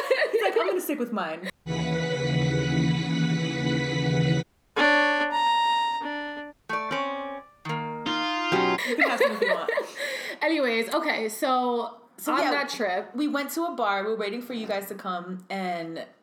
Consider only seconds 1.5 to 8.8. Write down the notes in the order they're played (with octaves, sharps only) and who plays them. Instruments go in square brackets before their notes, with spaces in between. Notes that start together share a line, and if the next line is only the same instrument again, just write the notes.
[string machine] D#2 C#3 E3 B4 F#5 B6
[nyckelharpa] D4 C#5
A#5
D4
[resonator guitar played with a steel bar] A3 D5
[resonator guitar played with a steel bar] C4 C#4 [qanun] D5
[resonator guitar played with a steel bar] D#3 A#3
[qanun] D#4 [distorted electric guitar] F4
[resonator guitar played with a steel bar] B2 G4 [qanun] F#3 C#4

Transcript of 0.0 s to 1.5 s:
He's like, I'm gonna stick with mine.